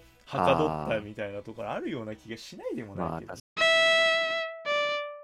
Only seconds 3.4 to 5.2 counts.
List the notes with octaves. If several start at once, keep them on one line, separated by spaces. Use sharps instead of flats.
E5
D5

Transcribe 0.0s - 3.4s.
はかどったみたいなところあるような気がしないでもまあないけどね。